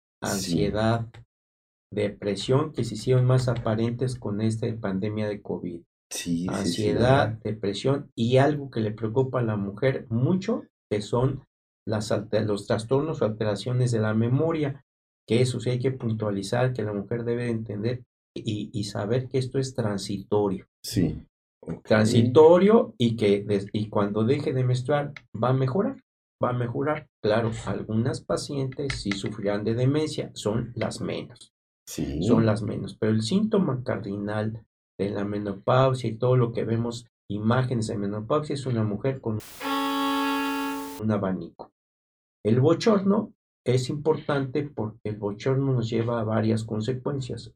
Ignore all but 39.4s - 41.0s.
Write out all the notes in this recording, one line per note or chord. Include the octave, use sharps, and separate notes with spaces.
C#4 A4